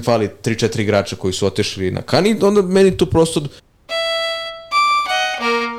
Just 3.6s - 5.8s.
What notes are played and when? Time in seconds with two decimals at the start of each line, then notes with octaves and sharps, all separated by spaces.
3.89 E5
4.72 D6
5.07 D#5 F#5
5.40 A#3 A#4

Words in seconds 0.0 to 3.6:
fali 3-4 igrača koji su otešli na kani, onda meni tu prosto